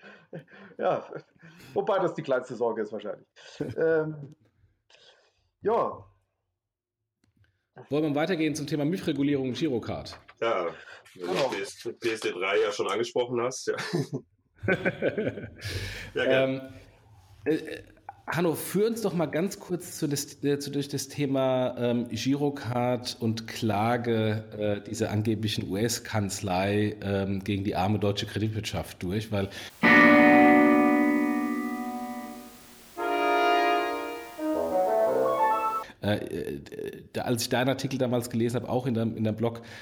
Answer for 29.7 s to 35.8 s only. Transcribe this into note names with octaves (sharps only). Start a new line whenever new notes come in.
A#3 B3 D4 F#4
D4 E4 F4 G#4 A#4
D#4
E2
F#3
A3
C2
C#6
A5
E6